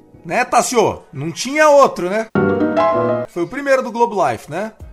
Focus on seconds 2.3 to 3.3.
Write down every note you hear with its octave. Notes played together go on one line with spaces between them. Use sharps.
G2 F#4 F6
A#3
D#4
E5 G#5 C6
A#2 B3
D#5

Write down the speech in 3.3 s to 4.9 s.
Foi o primeiro do Globe Life, né?